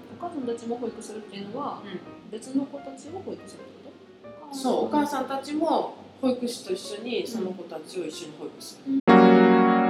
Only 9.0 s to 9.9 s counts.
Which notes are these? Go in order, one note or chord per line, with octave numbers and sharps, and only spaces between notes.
F#3 G3 A#3 C#4 F#4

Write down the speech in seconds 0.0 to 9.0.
母さんたちも保育するっていうのは別の子たちを保育するってこと？そうお母んさんたちも保育士と一緒にその子たちを一緒に保育する、うん。